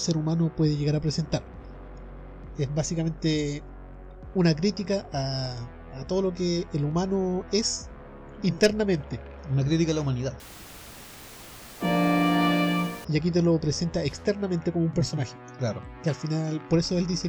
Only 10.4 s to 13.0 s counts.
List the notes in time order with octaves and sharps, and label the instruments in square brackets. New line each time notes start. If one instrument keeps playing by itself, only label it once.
[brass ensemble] G1 G#2 D4 [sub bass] F3 [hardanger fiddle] A#3 [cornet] D5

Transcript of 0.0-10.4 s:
ser humano puede llegar a presentar. Es básicamente una crítica a, a todo lo que el humano es internamente. Una crítica a la humanidad,